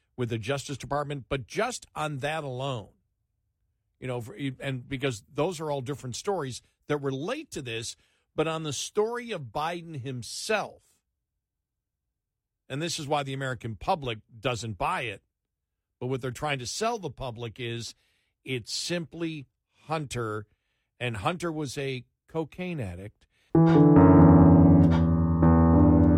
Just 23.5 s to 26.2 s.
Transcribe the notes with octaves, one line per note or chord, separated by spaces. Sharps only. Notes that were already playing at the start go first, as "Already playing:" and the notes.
E3
D3
F#2
E2
E2
G2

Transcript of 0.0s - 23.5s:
with the Justice Department, but just on that alone, you know, and because those are all different stories that relate to this, but on the story of Biden himself, and this is why the American public doesn't buy it, but what they're trying to sell the public is it's simply Hunter, and Hunter was a cocaine addict.